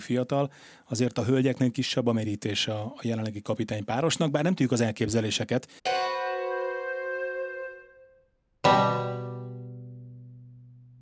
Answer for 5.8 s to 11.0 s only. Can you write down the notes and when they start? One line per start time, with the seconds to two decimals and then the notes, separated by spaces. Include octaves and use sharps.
5.85 F#4 B4 C5
8.64 B2 G3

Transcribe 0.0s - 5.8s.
fiatal. Azért a hölgyeknek kisebb a merítés a, jelenlegi kapitánypárosnak, bár nem tudjuk az elképzeléseket,